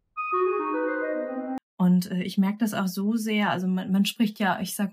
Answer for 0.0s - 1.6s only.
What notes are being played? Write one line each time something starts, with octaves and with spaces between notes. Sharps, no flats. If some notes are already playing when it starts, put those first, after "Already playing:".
D#6
F#4
G#4
D#4
B4
C5
D#5
B3
C4
C4